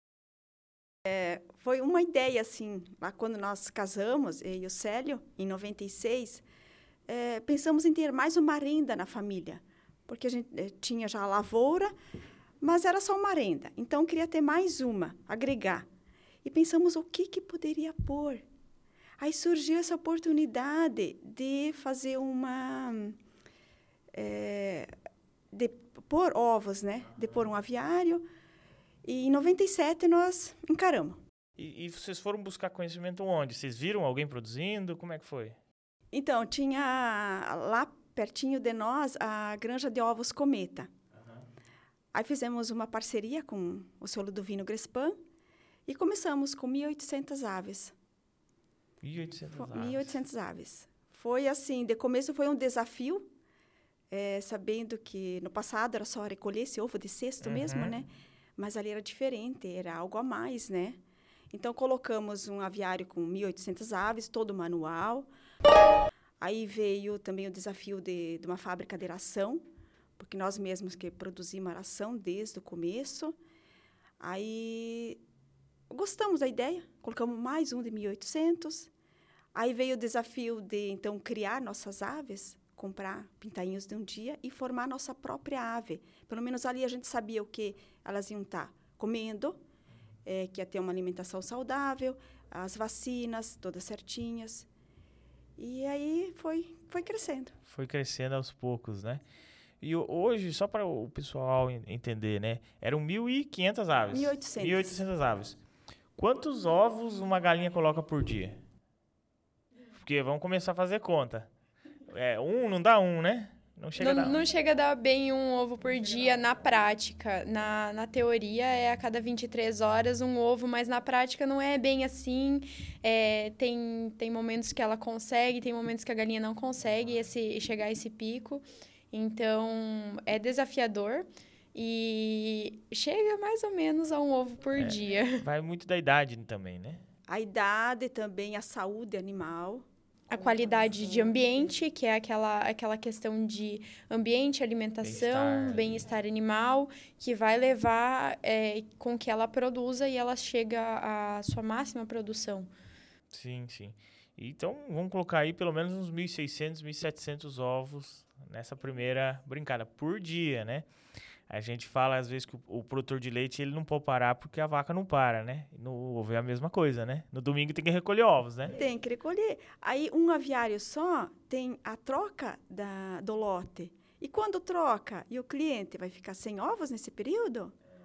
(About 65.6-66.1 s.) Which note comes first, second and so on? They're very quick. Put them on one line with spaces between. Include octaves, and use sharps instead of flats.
D5 A#5 D#5 G#5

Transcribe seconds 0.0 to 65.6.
É, foi uma ideia, assim, lá quando nós casamos, eu e o Célio, em 96, é, pensamos em ter mais uma renda na família, porque a gente é, tinha já a lavoura, mas era só uma renda. Então, queria ter mais uma, agregar. E pensamos o que, que poderia pôr. Aí surgiu essa oportunidade de fazer uma... É, de pôr ovos, né? De pôr um aviário e em 97 nós encaramos. E, e, vocês foram buscar conhecimento onde? Vocês viram alguém produzindo? Como é que foi? Então, tinha lá pertinho de nós a granja de ovos Cometa. Uhum. Aí fizemos uma parceria com o seu Ludovino Grespan e começamos com 1.800 aves. 1.800 aves? 1.800 aves. Foi assim, de começo foi um desafio, é, sabendo que no passado era só recolher esse ovo de cesto uhum. mesmo, né? mas ali era diferente, era algo a mais, né? Então, colocamos um aviário com 1.800 aves, todo manual.